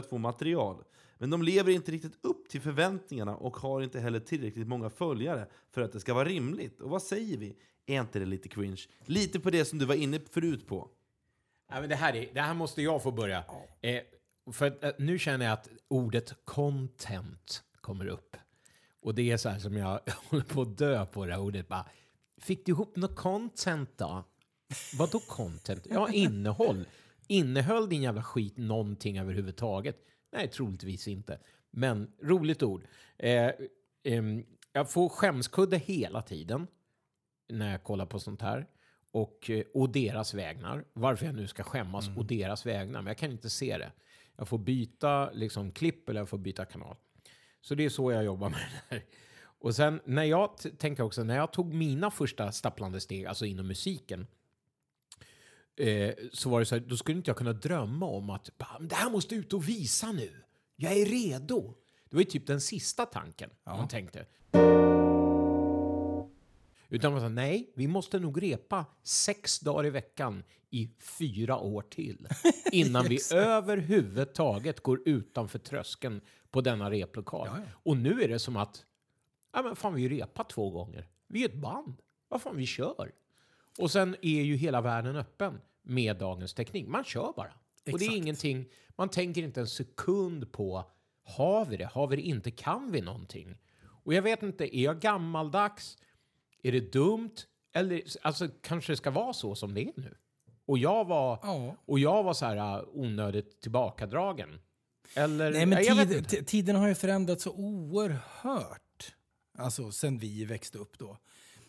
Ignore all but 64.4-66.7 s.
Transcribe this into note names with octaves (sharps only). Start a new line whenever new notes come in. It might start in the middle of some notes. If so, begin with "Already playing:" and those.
F2 D4 F#4 A#4